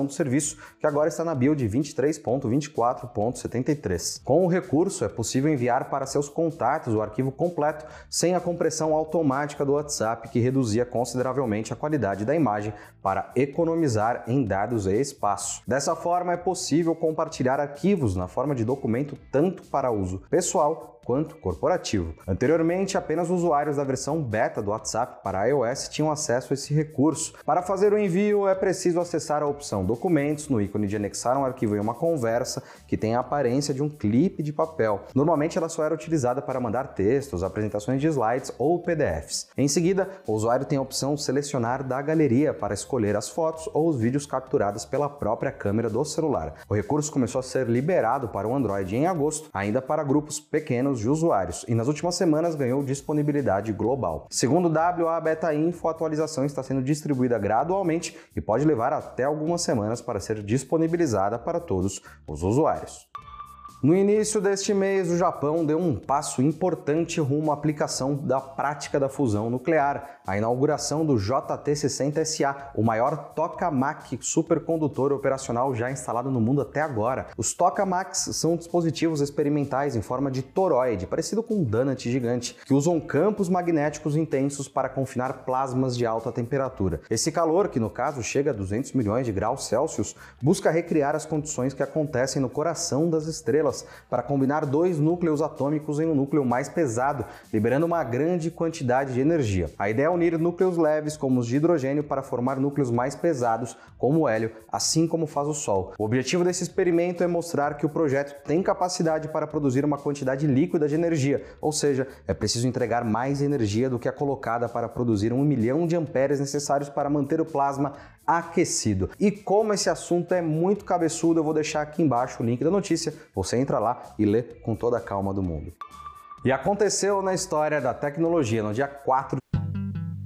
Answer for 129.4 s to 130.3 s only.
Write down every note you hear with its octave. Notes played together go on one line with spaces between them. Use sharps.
G2 D3 E3
G3
E3